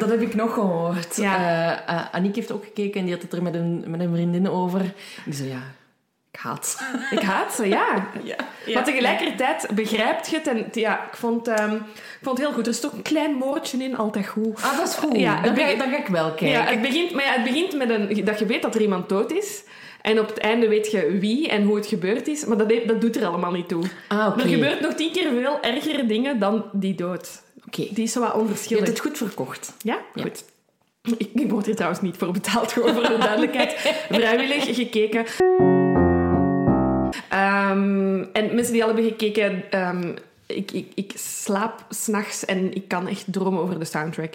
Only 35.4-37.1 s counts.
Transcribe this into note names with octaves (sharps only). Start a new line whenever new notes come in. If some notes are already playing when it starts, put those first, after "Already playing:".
Already playing: F#4
C#3 F#3
F2
C#3 F#3
C2